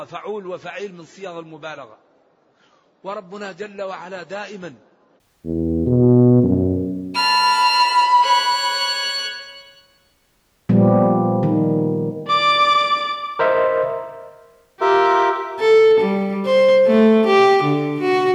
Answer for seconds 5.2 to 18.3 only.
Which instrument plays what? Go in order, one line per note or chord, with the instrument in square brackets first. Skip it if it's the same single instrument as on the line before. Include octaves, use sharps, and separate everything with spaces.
[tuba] E2
B2
F#2
[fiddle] A5 F6 [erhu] B5
[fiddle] C#5 F#6
[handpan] A#2 F3 G3 B3
D#3
[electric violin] D5 D6
[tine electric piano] A#4 C5 D#5 E5
[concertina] F4 A#4 E5 [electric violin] G4
[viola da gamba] A4
G3
C5
A3
G4
D3
F#4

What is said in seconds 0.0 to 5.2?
فعول وفعيل من صيغ المبالغة. وربنا جل وعلا دائما